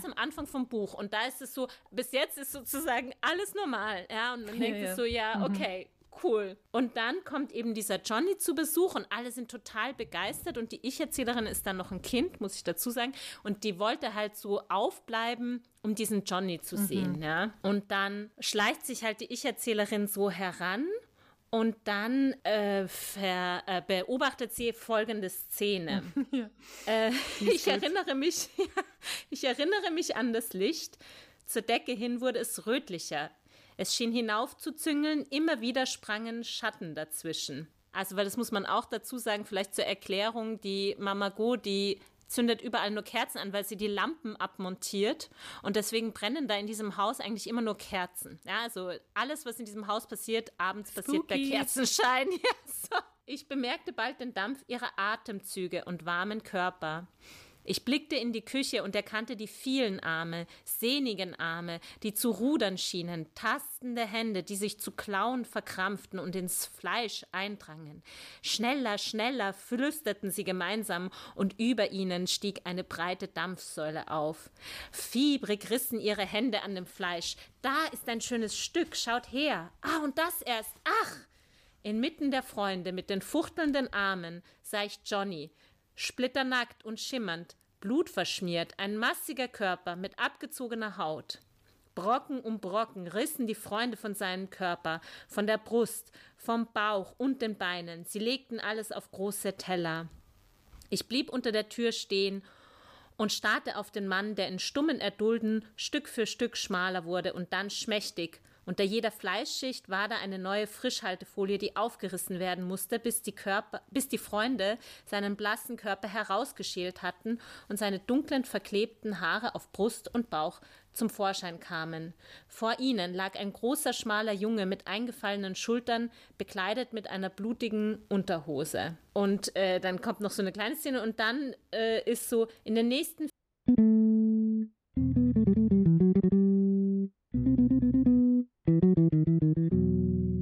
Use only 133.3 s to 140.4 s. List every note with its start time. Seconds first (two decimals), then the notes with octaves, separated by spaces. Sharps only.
133.68 B3
133.78 A3
134.97 E2 B2 C4
135.16 B3
135.36 A3
135.47 G3
135.56 A3
135.71 G3
135.86 E3
136.00 F#3
136.15 G3
136.23 F#3
136.32 G3
137.34 C2 B2 B3
137.46 C4
137.58 B3
137.70 C4
137.82 B3
137.94 C4
138.06 B3
138.68 E3
138.82 F#3
138.97 E3
139.12 D#3
139.27 E3
139.42 D#3
139.57 E3
139.71 E2 B2 F#3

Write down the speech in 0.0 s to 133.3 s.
am Anfang vom Buch. Und da ist es so, bis jetzt ist sozusagen alles normal. Ja, und man ja, denkt ja. so, ja, mhm. okay, cool. Und dann kommt eben dieser Johnny zu Besuch und alle sind total begeistert und die Ich-Erzählerin ist dann noch ein Kind, muss ich dazu sagen. Und die wollte halt so aufbleiben, um diesen Johnny zu mhm. sehen. Ja? Und dann schleicht sich halt die Ich-Erzählerin so heran und dann äh, ver, äh, beobachtet sie folgende Szene. Ja. Äh, ich erinnere mich, ich erinnere mich an das Licht. Zur Decke hin wurde es rötlicher. Es schien hinaufzuzüngeln, immer wieder sprangen Schatten dazwischen. Also, weil das muss man auch dazu sagen, vielleicht zur Erklärung, die Mama Go, die zündet überall nur Kerzen an, weil sie die Lampen abmontiert und deswegen brennen da in diesem Haus eigentlich immer nur Kerzen. Ja, also alles, was in diesem Haus passiert, abends Spooky. passiert der Kerzenschein. Ja, so. Ich bemerkte bald den Dampf ihrer Atemzüge und warmen Körper. Ich blickte in die Küche und erkannte die vielen Arme, sehnigen Arme, die zu rudern schienen, tastende Hände, die sich zu Klauen verkrampften und ins Fleisch eindrangen. Schneller, schneller flüsterten sie gemeinsam, und über ihnen stieg eine breite Dampfsäule auf. Fiebrig rissen ihre Hände an dem Fleisch. Da ist ein schönes Stück, schaut her. Ah, und das erst. Ach! Inmitten der Freunde mit den fuchtelnden Armen sah ich Johnny, splitternackt und schimmernd, blutverschmiert, ein massiger Körper mit abgezogener Haut. Brocken um Brocken rissen die Freunde von seinem Körper, von der Brust, vom Bauch und den Beinen. Sie legten alles auf große Teller. Ich blieb unter der Tür stehen und starrte auf den Mann, der in stummen Erdulden Stück für Stück schmaler wurde und dann schmächtig unter jeder Fleischschicht war da eine neue Frischhaltefolie, die aufgerissen werden musste, bis die, Körper, bis die Freunde seinen blassen Körper herausgeschält hatten und seine dunklen, verklebten Haare auf Brust und Bauch zum Vorschein kamen. Vor ihnen lag ein großer, schmaler Junge mit eingefallenen Schultern, bekleidet mit einer blutigen Unterhose. Und äh, dann kommt noch so eine kleine Szene und dann äh, ist so, in den nächsten